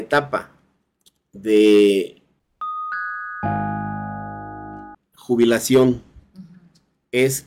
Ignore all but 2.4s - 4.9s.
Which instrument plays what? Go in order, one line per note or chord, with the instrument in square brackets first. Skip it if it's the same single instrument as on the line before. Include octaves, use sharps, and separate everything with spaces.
[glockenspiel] D#6
F#6 G#6
[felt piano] G#1 F5 [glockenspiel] G#5